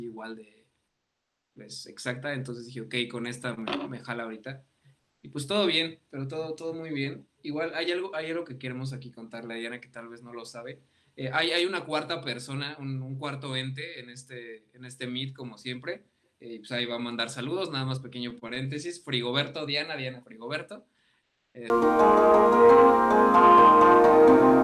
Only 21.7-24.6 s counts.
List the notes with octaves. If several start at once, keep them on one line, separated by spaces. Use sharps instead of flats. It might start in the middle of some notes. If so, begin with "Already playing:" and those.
Already playing: A#3 F4 A#4
D#3 D#4
G#3 G#4
G#3 G#4
A#3 A#4
A#3 A#4
C4 C5
G#3 G#4
F3 F4
D#3 D#4
F3 F4
D#3 D#4
C3 C4